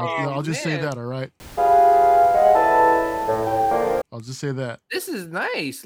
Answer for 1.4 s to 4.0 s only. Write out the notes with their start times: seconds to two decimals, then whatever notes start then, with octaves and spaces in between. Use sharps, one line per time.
1.58 G3 F4 G#4 B4 F5
2.34 G#3 F#5
2.55 C#3 G3 E4 A4 B4 A5
3.28 A2
3.46 G5
3.71 D3 F3 A#3 D4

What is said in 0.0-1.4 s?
I'll, Oh, I'll just say that, all right?